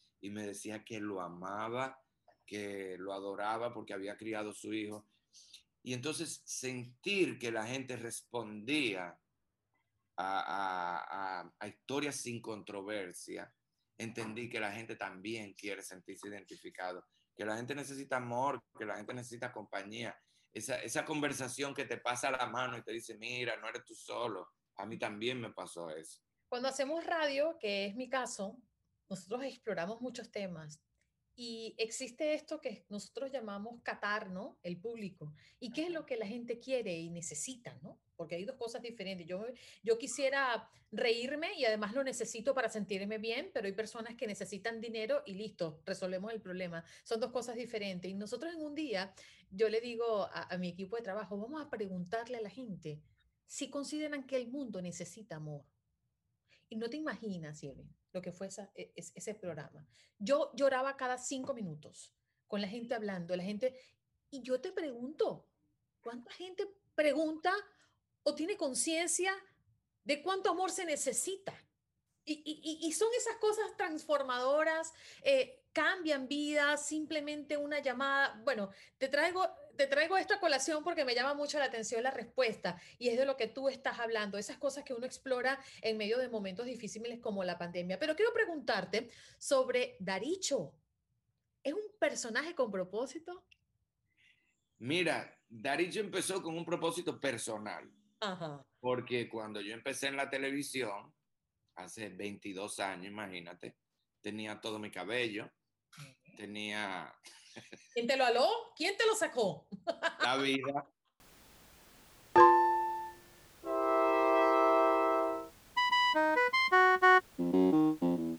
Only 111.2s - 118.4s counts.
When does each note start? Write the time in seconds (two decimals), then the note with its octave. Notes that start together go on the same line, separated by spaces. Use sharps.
112.36 F4 B4 A5 C6
113.66 E4 G4 A#4 C5 E5
115.77 B5
115.92 B5
116.15 D#4
116.36 B4
116.53 C6
116.72 F#4
117.02 F#4
117.38 F2
117.53 F#2
117.72 D#3
118.01 F2
118.17 E2